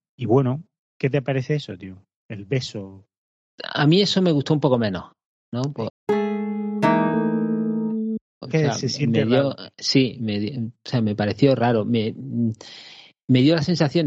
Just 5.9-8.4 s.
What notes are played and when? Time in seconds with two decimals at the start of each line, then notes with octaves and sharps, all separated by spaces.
6.09 G#3 A3 G#4
6.82 E3 A#3 D#4
7.14 A3